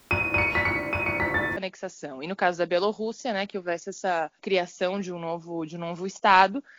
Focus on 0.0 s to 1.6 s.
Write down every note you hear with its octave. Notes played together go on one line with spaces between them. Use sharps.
D#7
D#7
C#7
B6
C#7
D#7
C#7
B6
A6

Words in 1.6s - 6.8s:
anexação e no caso da Bielorrússia, né, que houvesse essa criação de um novo de um novo estado,